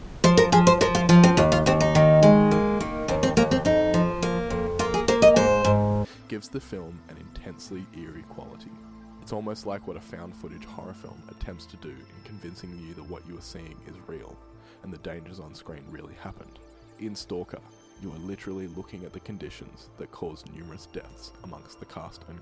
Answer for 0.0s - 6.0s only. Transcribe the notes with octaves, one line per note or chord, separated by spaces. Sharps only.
F3 C5
A#4
F3 G#4
C5
F3 A#4
F4
F3 F4
C4
D#2 F4
F4
D#2 C4
D#4
D#3
G#3
A#3
D#3
D#2 C4
C4
D#2 A#3
C4
F2 D#4
F3
A#3
F2
A#3 F4
G#4
A#3 C5
D#5
G#2 C5
G#2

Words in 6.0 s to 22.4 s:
gives the film an intensely eerie quality. It's almost like what a found footage horror film attempts to do in convincing you that what you are seeing is real and the dangers on screen really happened. In Stalker, you are literally looking at the conditions that caused numerous deaths amongst the cast and